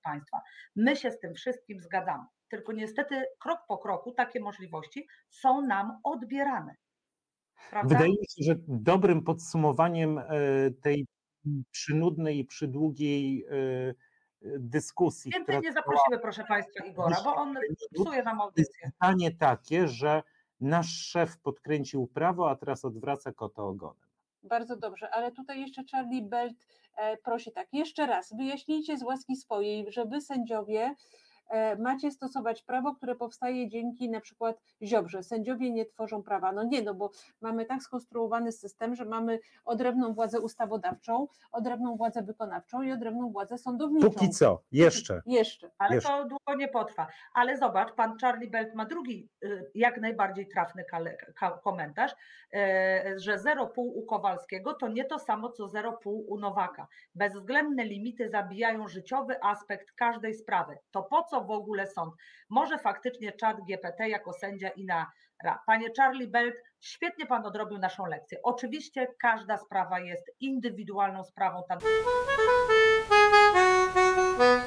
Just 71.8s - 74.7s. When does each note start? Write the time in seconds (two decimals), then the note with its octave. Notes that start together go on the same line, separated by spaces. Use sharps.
71.84 A4
72.06 B4
72.27 C#5
72.38 A4
72.47 B4
72.68 A4
73.11 G#4
73.32 G#4
73.54 F#4
73.96 F#4
74.17 F#4
74.39 B3